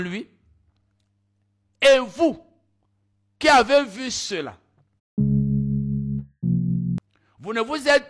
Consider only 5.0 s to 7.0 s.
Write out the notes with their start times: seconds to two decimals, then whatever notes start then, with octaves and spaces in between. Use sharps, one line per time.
5.18 C#2 C#3 G#3
6.43 C#2 C3 F3 A#3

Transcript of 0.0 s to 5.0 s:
lui. Et vous, qui avez vu cela,